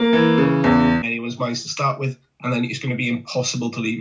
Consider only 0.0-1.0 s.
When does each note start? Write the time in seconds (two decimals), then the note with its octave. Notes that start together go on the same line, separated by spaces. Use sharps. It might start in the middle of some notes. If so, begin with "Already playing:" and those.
Already playing: A#3
0.13 E3
0.38 C#3
0.64 E2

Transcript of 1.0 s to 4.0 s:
anyone's minds to start with, and then it's going to be impossible to leave